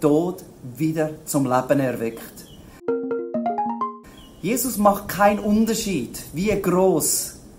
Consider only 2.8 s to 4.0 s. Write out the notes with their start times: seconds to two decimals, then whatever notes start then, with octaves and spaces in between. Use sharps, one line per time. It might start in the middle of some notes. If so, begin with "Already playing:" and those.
Already playing: F4
2.88 C4 A#4
3.03 C4
3.11 A#4
3.19 F4
3.34 A#3 D#5
3.46 G#4 F5
3.58 G#5
3.66 A#3 A#5
3.81 G#4 C6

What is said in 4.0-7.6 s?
Jesus macht keinen Unterschied, wie groß